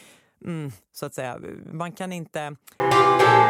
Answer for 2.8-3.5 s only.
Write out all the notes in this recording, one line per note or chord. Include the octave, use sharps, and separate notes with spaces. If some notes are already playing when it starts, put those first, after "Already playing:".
Already playing: C3 E3
F4 G4
A#2 F3 G#3 G4 A4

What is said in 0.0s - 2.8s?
mm, så att säga, man kan inte